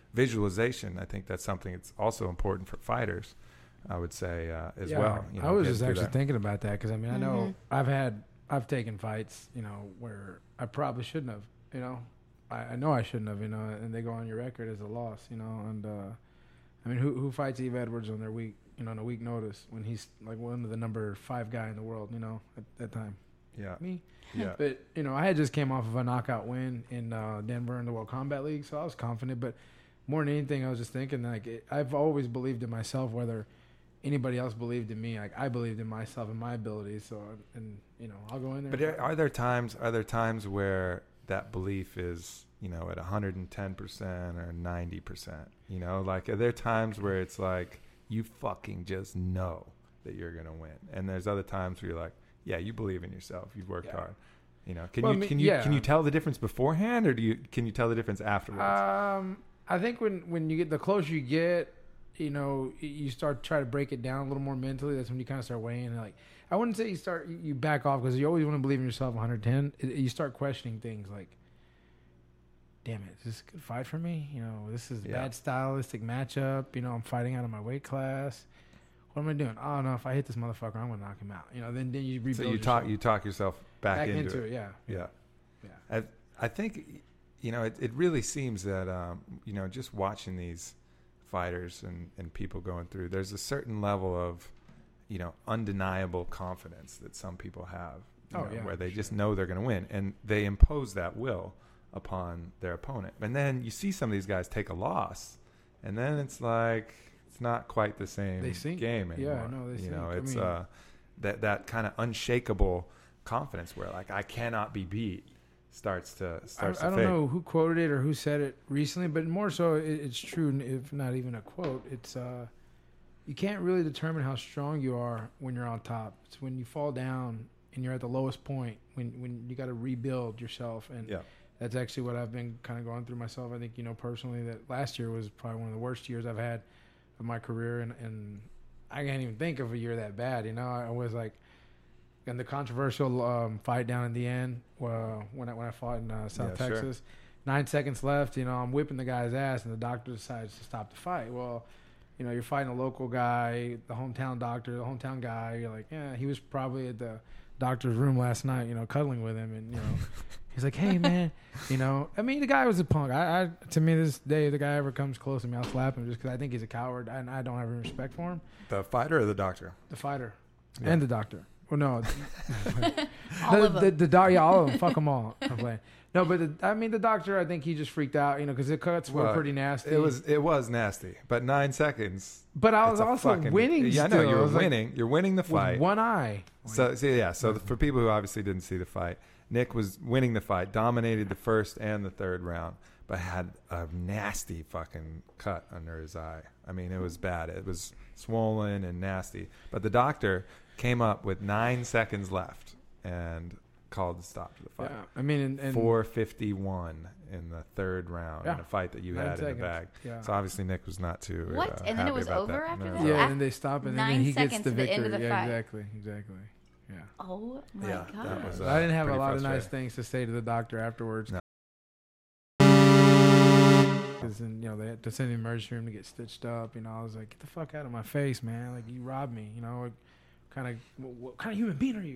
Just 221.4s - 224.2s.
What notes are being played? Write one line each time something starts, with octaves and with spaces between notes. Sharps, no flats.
C#3 G3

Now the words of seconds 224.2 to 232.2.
because then you know they had to send me to the emergency room to get stitched up. You know, I was like, "Get the fuck out of my face, man! Like you robbed me." You know, like, kind of what, what kind of human being are you?